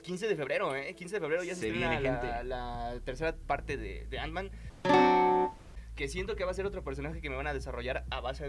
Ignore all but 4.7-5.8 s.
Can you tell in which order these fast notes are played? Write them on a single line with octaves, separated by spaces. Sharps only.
F#3 D4 F#4 C4